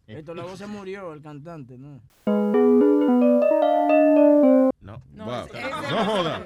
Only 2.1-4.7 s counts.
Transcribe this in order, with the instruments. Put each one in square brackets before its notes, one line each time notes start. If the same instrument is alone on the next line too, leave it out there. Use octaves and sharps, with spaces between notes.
[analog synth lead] G#3 [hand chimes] B4
[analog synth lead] B3 [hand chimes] G#4
[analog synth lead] D4 [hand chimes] B4
[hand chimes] B4
[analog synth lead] B3
[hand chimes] D5
D#5
[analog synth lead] D#4
[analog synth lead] D4 [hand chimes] F5
[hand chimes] D#5
D5
[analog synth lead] C4 [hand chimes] C5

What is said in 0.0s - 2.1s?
Esto luego se murió, el cantante, ¿no?